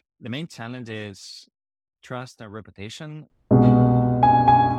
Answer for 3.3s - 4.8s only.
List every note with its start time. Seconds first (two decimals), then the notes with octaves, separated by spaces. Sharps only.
3.51 C2 B2 G#3
4.23 G#5
4.48 G#5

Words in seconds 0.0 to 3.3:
the main challenge is trust and reputation.